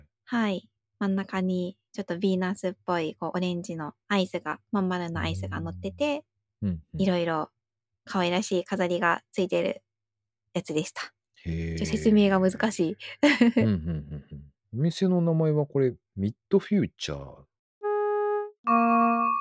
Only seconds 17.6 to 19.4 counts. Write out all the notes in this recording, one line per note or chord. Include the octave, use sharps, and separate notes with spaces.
G#4
A#3 C#6 D6